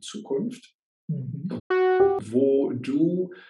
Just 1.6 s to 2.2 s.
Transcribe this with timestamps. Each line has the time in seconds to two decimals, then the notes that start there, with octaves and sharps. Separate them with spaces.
1.70 F#4
2.00 G4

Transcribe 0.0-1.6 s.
Zukunft, mhm.